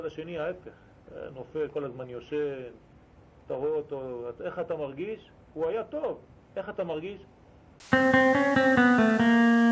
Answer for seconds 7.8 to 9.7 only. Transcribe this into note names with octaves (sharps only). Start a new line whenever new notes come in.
C4
C4
C#4
C4
B3
A3
A#3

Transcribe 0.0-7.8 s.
השני, ההפך. נופל, כל הזמן יושן, אתה רואה אותו, איך אתה מרגיש? הוא היה טוב, איך אתה מרגיש?